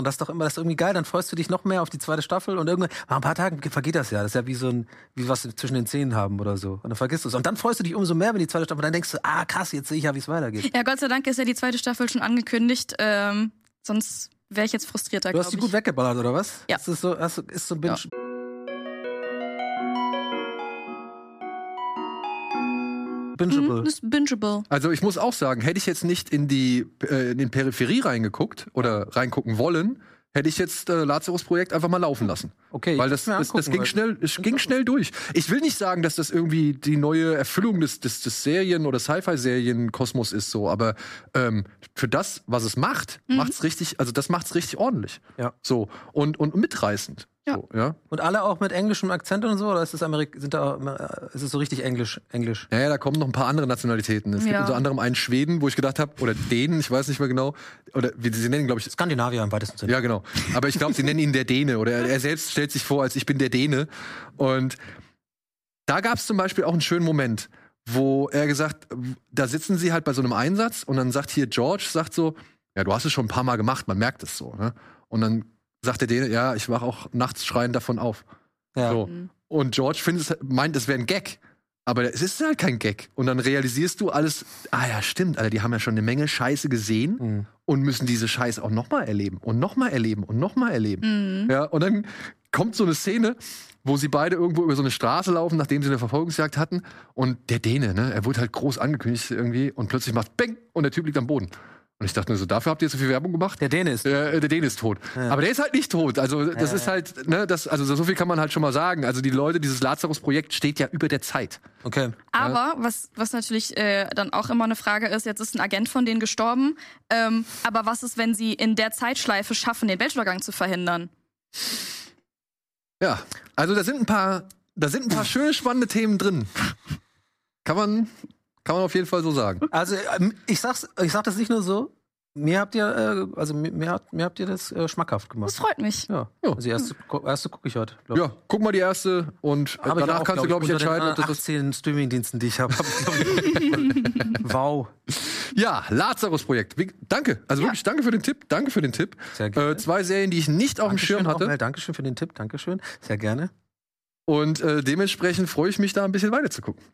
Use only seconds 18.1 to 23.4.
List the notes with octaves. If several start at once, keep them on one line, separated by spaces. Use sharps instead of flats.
B3 F#4 B4
B3 F#4 C#5
D#5
B4
B3 F#4 D#5
F5
F#5
B3 F#4
B5
C#5
A#3 D#4 F#4 A#4
G#5
A#3 D#4 F#4
A#3 D#4 F#4 F#5
B5
A#3 D#4 F#4 A#5
G#5
B3 D#4 F#4 G#5
B3 D#4 F#4